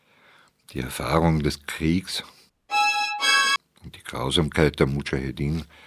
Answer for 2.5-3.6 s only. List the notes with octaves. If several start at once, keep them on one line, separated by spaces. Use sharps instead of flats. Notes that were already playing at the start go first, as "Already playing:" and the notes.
G#5 E6
C#6 E6 G6 G#6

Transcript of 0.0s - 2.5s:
Die Erfahrung des Kriegs